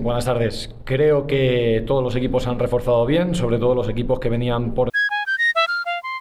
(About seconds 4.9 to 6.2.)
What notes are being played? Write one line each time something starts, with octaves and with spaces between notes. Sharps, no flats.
G#6
G#5
G6
A#6
E5
F6
F5
C6